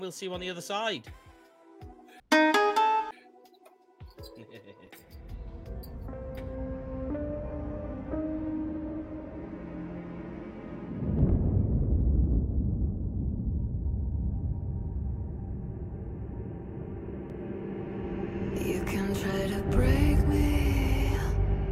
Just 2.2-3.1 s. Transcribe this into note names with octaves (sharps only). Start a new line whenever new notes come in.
D#4
G#4
A4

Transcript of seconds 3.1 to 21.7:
You